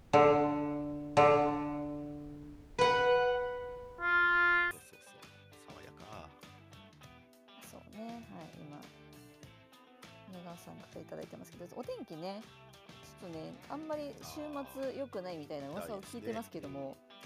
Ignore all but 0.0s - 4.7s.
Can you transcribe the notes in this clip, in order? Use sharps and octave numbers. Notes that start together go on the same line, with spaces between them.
D3
D3
B4 F#5
F4